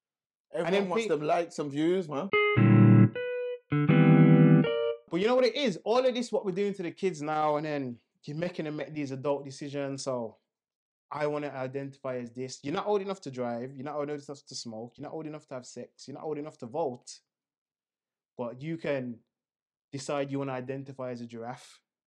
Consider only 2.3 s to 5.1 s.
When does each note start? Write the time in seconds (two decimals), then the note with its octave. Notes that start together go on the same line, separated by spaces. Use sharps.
2.33 G#4
2.57 A#2 D3 F#3 G3 E4
3.15 B4
3.72 D3
3.89 D#3 E3 G3 B3 C4
4.64 A#4 D5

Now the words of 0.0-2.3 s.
Everyone then wants them likes and views, man.